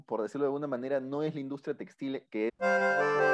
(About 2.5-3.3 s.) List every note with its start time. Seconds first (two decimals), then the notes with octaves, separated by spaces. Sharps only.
2.61 G3 C5 F5
2.80 C5 F5
2.90 D3
2.99 A4 D5
3.18 D3 G4 C5